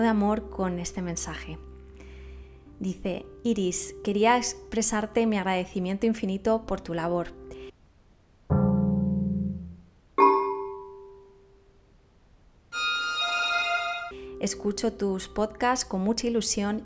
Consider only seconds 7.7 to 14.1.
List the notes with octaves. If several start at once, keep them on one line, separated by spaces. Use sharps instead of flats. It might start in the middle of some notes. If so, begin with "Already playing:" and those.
E2 C#3 F3 G3
G4 A5 B5
D#6 F6
F5